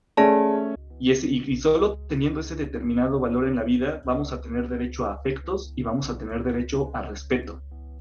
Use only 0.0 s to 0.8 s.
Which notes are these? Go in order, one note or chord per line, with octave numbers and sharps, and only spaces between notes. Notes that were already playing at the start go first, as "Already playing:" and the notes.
A3 C#4 G#4 D5 A5